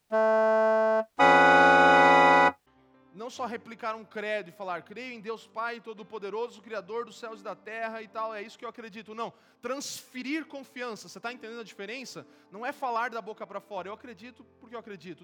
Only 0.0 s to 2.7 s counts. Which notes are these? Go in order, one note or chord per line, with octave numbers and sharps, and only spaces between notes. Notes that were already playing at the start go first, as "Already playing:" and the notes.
A3
F2 C#4 B4 F#5 B5 D#6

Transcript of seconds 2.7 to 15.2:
Não só replicar um credo e falar, creio em Deus Pai Todo-Poderoso, Criador dos céus e da terra e tal, é isso que eu acredito. Não, transferir confiança, você está entendendo a diferença? Não é falar da boca para fora, eu acredito porque eu acredito.